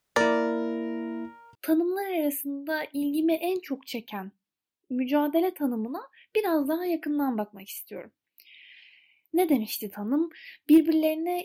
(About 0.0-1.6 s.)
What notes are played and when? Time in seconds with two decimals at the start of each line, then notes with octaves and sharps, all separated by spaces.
0.16 A#3 E4 A#4 D5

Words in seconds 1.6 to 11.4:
tanımlar arasında ilgimi en çok çeken mücadele tanımına biraz daha yakından bakmak istiyorum. Ne demişti tanım? Birbirlerine